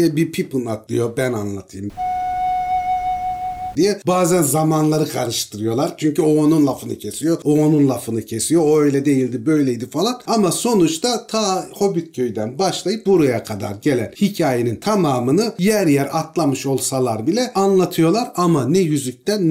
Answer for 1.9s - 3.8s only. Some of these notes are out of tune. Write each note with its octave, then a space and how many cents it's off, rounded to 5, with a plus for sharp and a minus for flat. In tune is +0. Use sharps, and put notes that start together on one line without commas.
F#5 -10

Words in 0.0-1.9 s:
diye. Bir Pippin atlıyor ben anlatayım